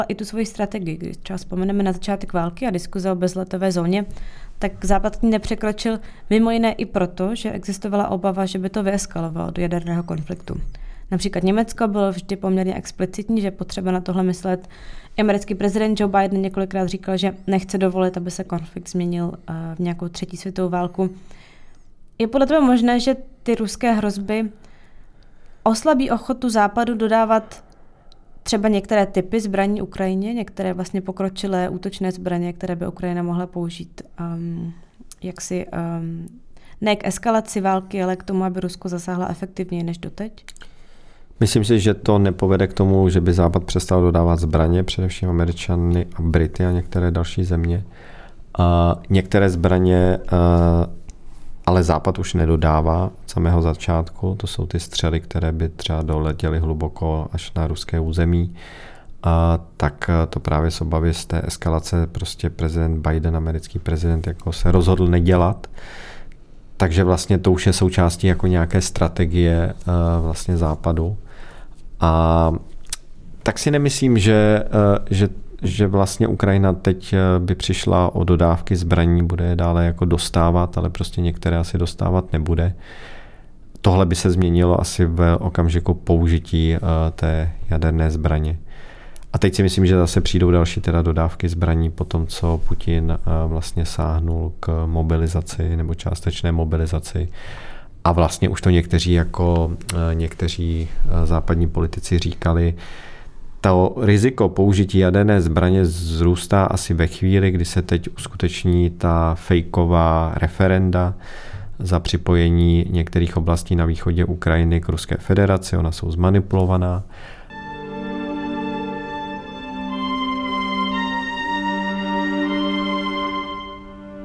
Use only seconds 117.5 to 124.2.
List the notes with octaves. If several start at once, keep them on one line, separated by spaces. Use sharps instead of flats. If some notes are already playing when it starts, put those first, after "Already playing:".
Already playing: D3 G3 A#3 D4 A5
A5
A5
G3 C4 A5
C6
C6
A#5
G3 D4
A#5
C6
G3 D4